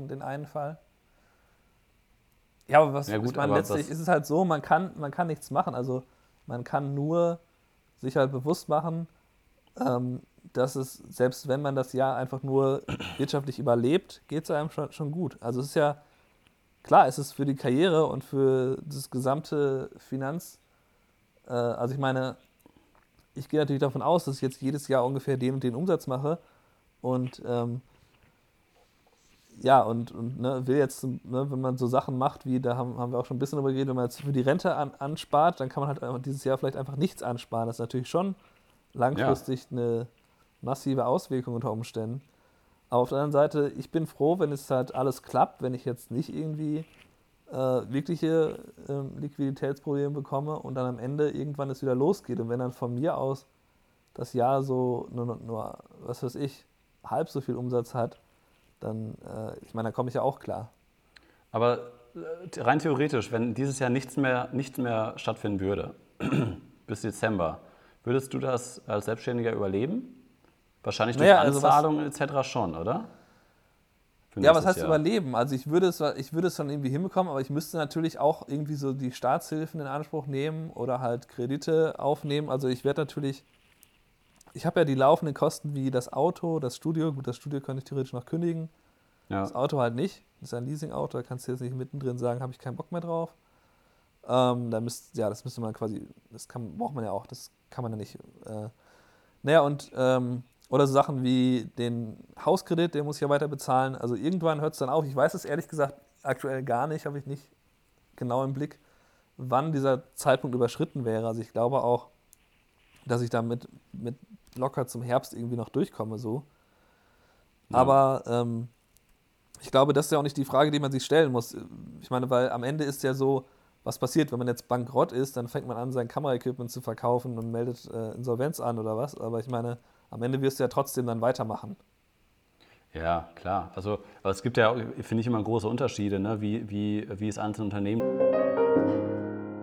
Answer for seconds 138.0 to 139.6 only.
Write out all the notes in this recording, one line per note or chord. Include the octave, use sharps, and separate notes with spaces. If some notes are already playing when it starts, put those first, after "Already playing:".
Already playing: C3 G3 C5
C5
D#5
C#5
A#4
G#2 F3 C4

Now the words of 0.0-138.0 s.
in den einen Fall. Ja, aber was Ja, gut, ich meine, letztlich ist es halt so, man kann, man kann nichts machen. Also man kann nur sich halt bewusst machen, ähm, dass es, selbst wenn man das Jahr einfach nur wirtschaftlich überlebt, geht es einem schon, schon gut. Also es ist ja, klar, es ist für die Karriere und für das gesamte Finanz, äh, also ich meine, ich gehe natürlich davon aus, dass ich jetzt jedes Jahr ungefähr den und den Umsatz mache und ähm, ja, und, und ne, will jetzt, ne, wenn man so Sachen macht, wie, da haben, haben wir auch schon ein bisschen drüber geredet, wenn man jetzt für die Rente an, anspart, dann kann man halt dieses Jahr vielleicht einfach nichts ansparen. Das ist natürlich schon langfristig eine massive Auswirkung unter Umständen. Aber auf der anderen Seite, ich bin froh, wenn es halt alles klappt, wenn ich jetzt nicht irgendwie äh, wirkliche äh, Liquiditätsprobleme bekomme und dann am Ende irgendwann es wieder losgeht. Und wenn dann von mir aus das Jahr so nur, nur was weiß ich, halb so viel Umsatz hat, dann, äh, ich meine, da komme ich ja auch klar. Aber äh, rein theoretisch, wenn dieses Jahr nichts mehr, nichts mehr stattfinden würde, bis Dezember, würdest du das als Selbstständiger überleben? Wahrscheinlich durch naja, also Anzahlungen etc. schon, oder? Ja, was heißt Jahr. überleben? Also ich würde, es, ich würde es schon irgendwie hinbekommen, aber ich müsste natürlich auch irgendwie so die Staatshilfen in Anspruch nehmen oder halt Kredite aufnehmen. Also ich werde natürlich, ich habe ja die laufenden Kosten wie das Auto, das Studio. Gut, das Studio könnte ich theoretisch noch kündigen. Ja. Das Auto halt nicht. Das ist ein Leasing-Auto, da kannst du jetzt nicht mittendrin sagen, habe ich keinen Bock mehr drauf. Ähm, da müsst, ja, das müsste man quasi, das kann, braucht man ja auch, das kann man ja nicht. Äh, naja, und ähm, oder so Sachen wie den Hauskredit, den muss ich ja weiter bezahlen. Also irgendwann hört es dann auf. Ich weiß es ehrlich gesagt aktuell gar nicht, habe ich nicht genau im Blick, wann dieser Zeitpunkt überschritten wäre. Also ich glaube auch, dass ich damit mit locker zum Herbst irgendwie noch durchkomme so. Ja. Aber ähm, ich glaube, das ist ja auch nicht die Frage, die man sich stellen muss. Ich meine, weil am Ende ist ja so, was passiert, wenn man jetzt bankrott ist, dann fängt man an, sein Kameraequipment zu verkaufen und meldet äh, Insolvenz an oder was. Aber ich meine, am Ende wirst du ja trotzdem dann weitermachen. Ja, klar. Also, es gibt ja, finde ich, immer große Unterschiede, ne? wie, wie, wie es einzelnen Unternehmen